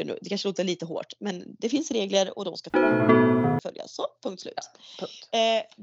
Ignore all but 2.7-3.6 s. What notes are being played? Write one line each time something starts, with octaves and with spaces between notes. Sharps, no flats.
B3 D#4 F#4 C5
A3
B2
A2
B2 B3 F#4 A4
D#3